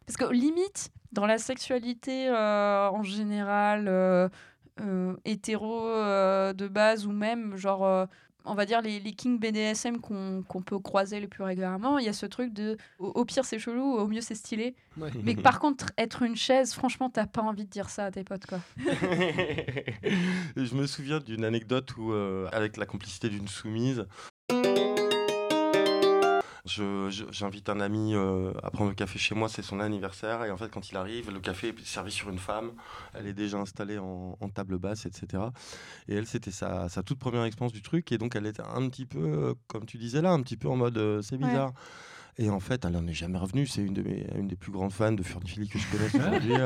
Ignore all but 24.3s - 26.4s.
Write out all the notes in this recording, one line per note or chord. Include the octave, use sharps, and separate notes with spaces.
B3
G3
G#3
G#4
A#5
D#5
D#4
G3
C6
G4
F5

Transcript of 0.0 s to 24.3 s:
Parce que limite, dans la sexualité euh, en général, hétéro euh, de base ou même genre, euh, on va dire les, les kings BDSM qu'on qu'on peut croiser le plus régulièrement, il y a ce truc de au, au pire c'est chelou, au mieux c'est stylé. Ouais. Mais par contre, être une chaise, franchement, t'as pas envie de dire ça à tes potes quoi. je me souviens d'une anecdote où, euh, avec la complicité d'une soumise,